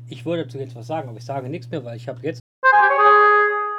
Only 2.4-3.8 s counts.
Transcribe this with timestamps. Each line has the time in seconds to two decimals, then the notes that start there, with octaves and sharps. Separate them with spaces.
2.64 C5
2.73 G#5
2.81 G4
2.90 C#5
2.98 G#4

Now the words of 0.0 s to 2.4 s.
Ich würde dazu jetzt was sagen, aber ich sage nichts mehr, weil ich habe jetzt